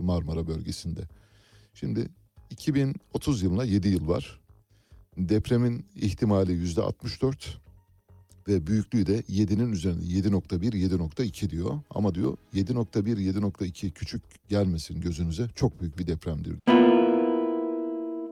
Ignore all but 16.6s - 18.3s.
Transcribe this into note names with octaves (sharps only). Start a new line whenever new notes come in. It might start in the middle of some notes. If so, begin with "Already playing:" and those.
A#3 B3 E4 F4